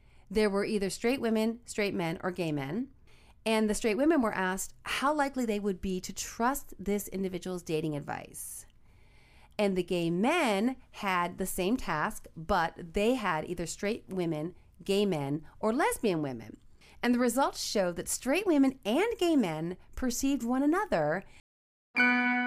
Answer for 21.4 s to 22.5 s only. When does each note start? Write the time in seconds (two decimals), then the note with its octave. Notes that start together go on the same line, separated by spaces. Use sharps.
21.97 B3 F#6 C#7 D7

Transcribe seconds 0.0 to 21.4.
there were either straight women, straight men, or gay men. And the straight women were asked how likely they would be to trust this individual's dating advice. And the gay men had the same task, but they had either straight women, gay men, or lesbian women. And the results showed that straight women and gay men perceived one another